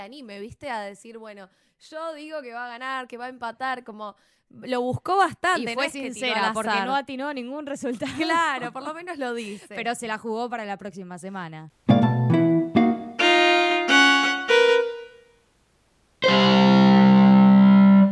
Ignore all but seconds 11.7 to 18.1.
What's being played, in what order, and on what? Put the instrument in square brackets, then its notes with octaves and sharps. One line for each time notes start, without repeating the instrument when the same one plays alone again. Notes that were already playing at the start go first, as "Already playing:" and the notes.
[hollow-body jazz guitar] A2 C3 G#3 A#3 D5 F5
B2 A3 A5
E3 B3 E4
A#3 D#4 F#4 F5
[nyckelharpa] D#4 F4
C#4 F#5
A#4 B4
[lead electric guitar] G3 C5